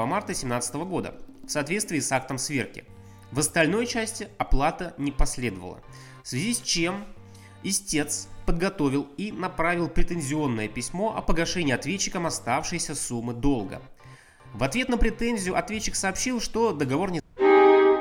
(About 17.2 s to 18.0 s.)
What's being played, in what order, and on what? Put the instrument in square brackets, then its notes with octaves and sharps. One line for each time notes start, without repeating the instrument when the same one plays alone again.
[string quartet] C4 D#4 G#4 [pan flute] G4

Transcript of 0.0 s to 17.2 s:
марта 2017 года в соответствии с актом сверки. В остальной части оплата не последовала, в связи с чем истец подготовил и направил претензионное письмо о погашении ответчикам оставшейся суммы долга. В ответ на претензию ответчик сообщил, что договор не